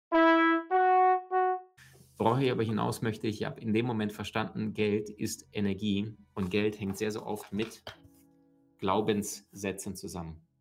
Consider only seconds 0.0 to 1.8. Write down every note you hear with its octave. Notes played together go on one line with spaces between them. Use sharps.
E4
F#4
F#4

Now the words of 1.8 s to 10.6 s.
Worauf ich aber hinaus möchte, ich habe in dem Moment verstanden, Geld ist Energie und Geld hängt sehr, sehr oft mit Glaubenssätzen zusammen.